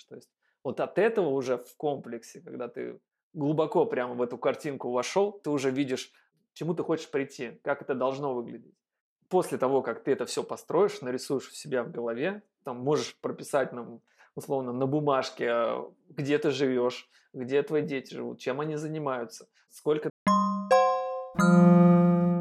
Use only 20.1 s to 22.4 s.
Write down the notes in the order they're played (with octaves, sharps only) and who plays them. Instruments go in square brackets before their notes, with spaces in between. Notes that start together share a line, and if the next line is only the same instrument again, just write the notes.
[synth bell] G3 C6
C5 F#5 C6
[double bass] F3 [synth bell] G3 D#6 F6